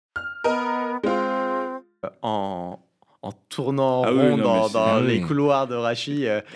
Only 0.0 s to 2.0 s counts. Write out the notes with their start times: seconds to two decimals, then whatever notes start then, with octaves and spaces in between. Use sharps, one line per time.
0.16 F6
0.44 B3 A#4 D#5
1.03 G#3 C4 F4